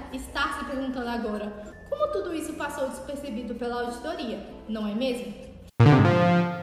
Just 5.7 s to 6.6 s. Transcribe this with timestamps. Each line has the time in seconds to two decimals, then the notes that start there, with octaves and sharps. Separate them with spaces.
5.80 A#2
5.86 D3
5.92 C3
5.98 G#2
6.05 F3